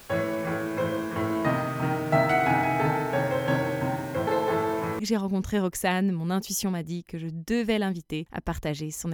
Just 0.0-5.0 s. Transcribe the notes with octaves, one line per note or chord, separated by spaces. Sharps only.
A2 E3 C#5
A2 E3
A2 E3 C5
A2 E3
C3 D#3 D#5
C3 D#3
C3 D#3 E5
F#5
C3 D#3 G#5
G#5
C3 D#3 A4
C3 D#3 C#5
C5
C3 D#3 C#5
C3 D#3
A2 E3 C5
A4
C5
A2 E3 A4
A2 E3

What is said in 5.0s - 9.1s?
que j'ai rencontré Roxane, mon intuition m'a dit que je devais l'inviter à partager son